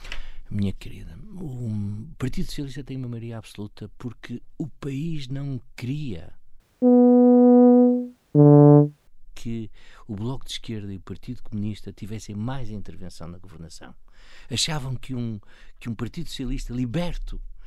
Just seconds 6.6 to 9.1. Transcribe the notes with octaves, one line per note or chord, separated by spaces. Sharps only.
B3
D3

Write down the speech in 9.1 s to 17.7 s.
que o Bloco de Esquerda e o Partido Comunista tivessem mais intervenção na governação. Achavam que um, que um Partido Socialista liberto